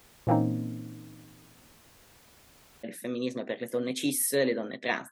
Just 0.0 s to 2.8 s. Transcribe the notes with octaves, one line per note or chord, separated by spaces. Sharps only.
A#2 E3 A#3 C4 C#4 D#4